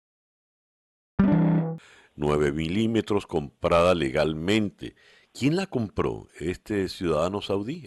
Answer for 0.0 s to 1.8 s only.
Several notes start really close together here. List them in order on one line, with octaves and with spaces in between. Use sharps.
G3 B3 D4 E3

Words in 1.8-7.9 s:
9 milímetros comprada legalmente. ¿Quién la compró? ¿Este ciudadano saudí?